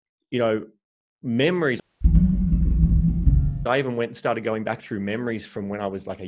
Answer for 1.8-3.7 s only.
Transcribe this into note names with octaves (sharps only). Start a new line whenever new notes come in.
E3
F#3
E3
F#3
F#3
E3
F#3
E3
D#3
C#3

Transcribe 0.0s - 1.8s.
you know, memories.